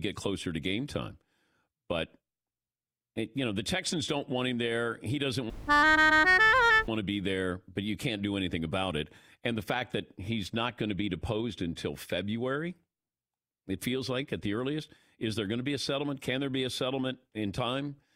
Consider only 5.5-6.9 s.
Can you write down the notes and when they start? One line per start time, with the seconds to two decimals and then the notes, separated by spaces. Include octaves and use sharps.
5.69 D4
5.83 D#4
5.97 D#4
6.11 D#4
6.25 F#4
6.39 A4
6.53 C5
6.61 A#4
6.70 A4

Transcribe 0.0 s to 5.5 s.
get closer to game time. But you know, the Texans don't want him there. He doesn't